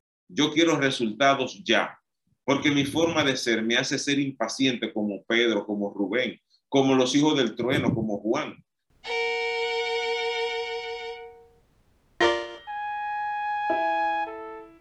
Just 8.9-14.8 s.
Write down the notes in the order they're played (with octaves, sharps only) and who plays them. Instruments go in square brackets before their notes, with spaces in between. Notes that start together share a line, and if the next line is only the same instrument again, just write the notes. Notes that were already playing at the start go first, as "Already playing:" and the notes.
[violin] A#4 F#5
[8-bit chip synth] F4 A#4 D5 [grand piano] A#6 G7
[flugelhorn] G#5
[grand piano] E4
[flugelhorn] A4